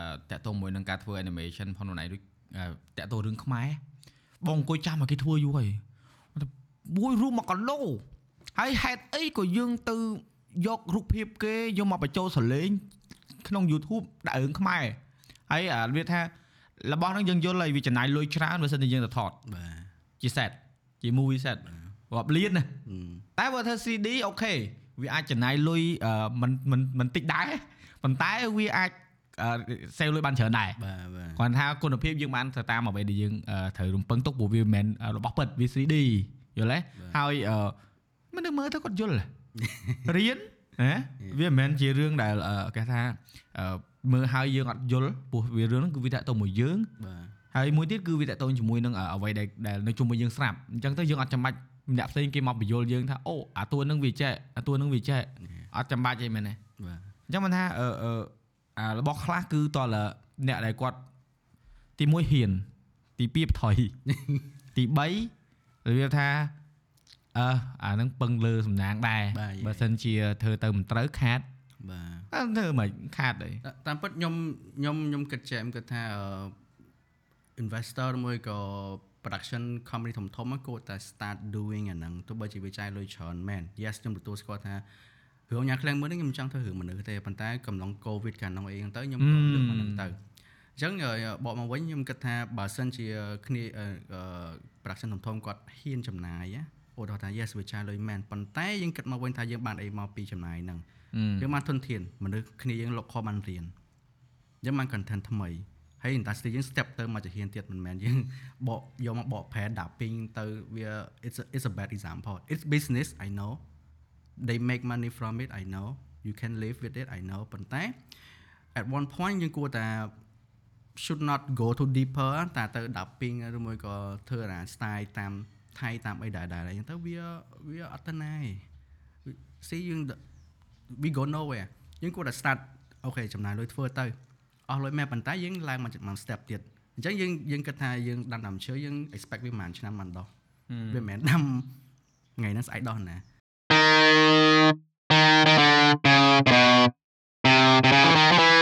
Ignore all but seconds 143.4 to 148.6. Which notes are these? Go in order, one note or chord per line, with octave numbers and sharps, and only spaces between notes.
D#3
D#3
D#3
D3
C#3
C3
B2
C3
C3
C#3
E3
D#3
F3
E3